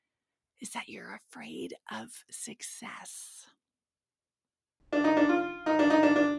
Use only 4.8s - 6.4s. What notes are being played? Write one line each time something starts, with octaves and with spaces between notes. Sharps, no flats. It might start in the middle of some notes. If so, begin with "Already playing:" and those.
D4
D#4
D4
F4
D#4
D4
D#4
D4
D4